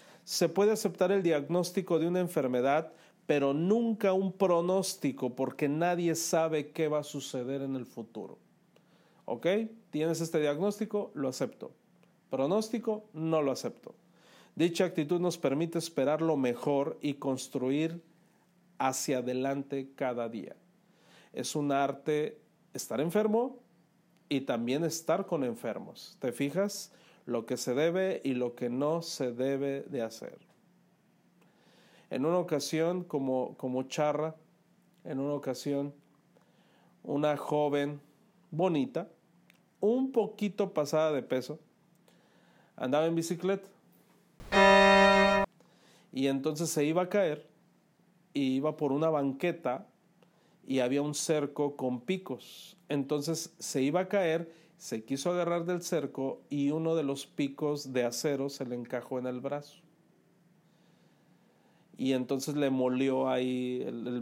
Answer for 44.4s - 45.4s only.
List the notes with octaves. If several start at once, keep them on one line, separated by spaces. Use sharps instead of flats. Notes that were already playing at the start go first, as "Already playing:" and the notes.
G3 D#5